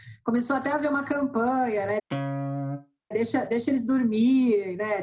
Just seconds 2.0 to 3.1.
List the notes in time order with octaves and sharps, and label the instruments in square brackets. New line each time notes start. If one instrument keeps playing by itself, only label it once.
[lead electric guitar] C#3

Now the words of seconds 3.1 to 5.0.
Deixa, deixa eles dormir, né?